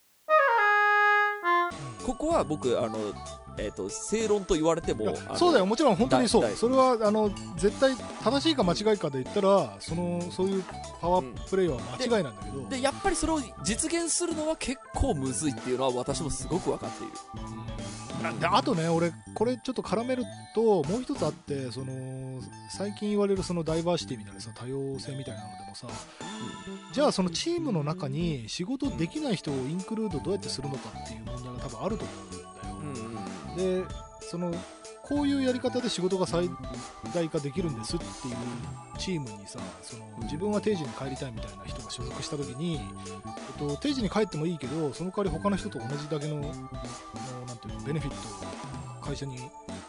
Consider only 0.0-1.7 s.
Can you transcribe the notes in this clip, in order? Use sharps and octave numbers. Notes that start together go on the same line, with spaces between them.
D#5
C#5
A#4
G#4
F4